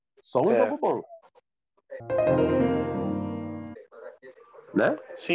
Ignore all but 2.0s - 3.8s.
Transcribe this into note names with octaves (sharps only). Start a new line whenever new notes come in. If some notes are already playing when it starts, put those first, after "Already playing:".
Already playing: A#2
C5
D#5
F2 C3 D#3 C5
A#4
C4
A#3
G2 D#3